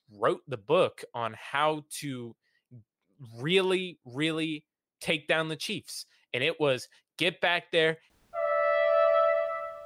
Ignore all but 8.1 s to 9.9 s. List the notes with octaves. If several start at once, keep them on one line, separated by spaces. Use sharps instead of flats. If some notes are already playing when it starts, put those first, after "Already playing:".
D5 E5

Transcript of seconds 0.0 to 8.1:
wrote the book on how to really, really take down the Chiefs. And it was get back there